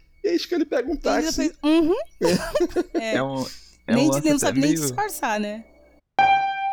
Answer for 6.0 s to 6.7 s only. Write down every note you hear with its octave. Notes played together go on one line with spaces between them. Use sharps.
G5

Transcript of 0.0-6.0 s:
E aí a Scully pega um E ainda táxi. fez, uhum. É, É um. É nem, um lance não sabe nem meio, disfarçar, né?